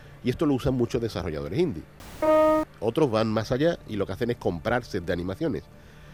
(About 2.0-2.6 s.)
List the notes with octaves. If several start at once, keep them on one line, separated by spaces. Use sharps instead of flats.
D#4